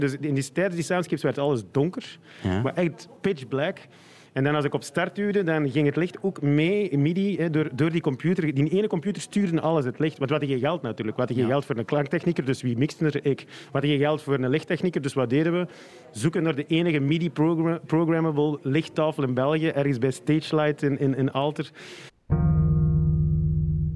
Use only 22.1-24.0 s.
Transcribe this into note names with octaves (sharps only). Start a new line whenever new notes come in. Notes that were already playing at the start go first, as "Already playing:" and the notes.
F#1 D2 D#3 F3